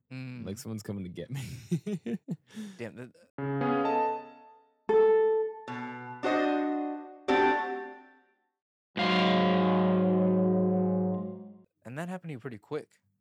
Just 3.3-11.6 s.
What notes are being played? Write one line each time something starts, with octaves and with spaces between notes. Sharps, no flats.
C#3
B3 C#4 G#4 F5
A4 D#5 A5
A4
B2
D4 F#4 C5 D#5
A3 C4 D4 F#4 G4
G#2 F#3 F5